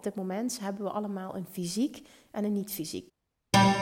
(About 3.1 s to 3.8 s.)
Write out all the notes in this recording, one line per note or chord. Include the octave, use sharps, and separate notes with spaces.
G3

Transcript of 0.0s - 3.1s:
dit moment hebben we allemaal een fysiek en een niet-fysiek